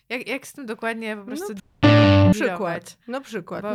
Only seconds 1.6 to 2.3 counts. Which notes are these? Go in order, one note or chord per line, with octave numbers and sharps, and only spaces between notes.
A2 D4
G2